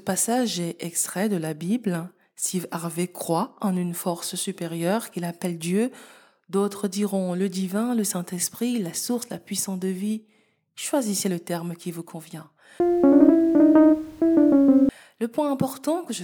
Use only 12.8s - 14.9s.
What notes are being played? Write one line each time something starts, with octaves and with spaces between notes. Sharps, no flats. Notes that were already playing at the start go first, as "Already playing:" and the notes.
Already playing: F4
C#4
D4
D#4
E4
D4
D#4
D#4
E4
D4
C#4
C4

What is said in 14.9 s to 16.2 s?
Le point important que je